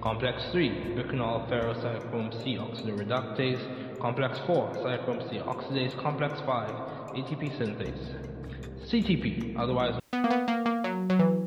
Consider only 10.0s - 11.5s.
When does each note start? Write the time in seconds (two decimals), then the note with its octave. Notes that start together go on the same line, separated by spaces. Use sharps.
10.13 B3
10.24 A#3
10.31 B3
10.48 A#3
10.66 A#3
10.84 F#3
11.10 F#3
11.19 E3